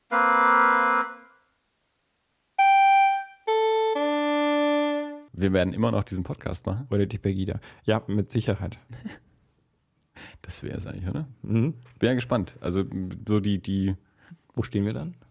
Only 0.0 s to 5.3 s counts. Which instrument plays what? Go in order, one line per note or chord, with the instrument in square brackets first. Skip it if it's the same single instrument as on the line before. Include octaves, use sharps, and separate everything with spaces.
[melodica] A#3 C4 B4 F5
[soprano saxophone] G5
A4
D4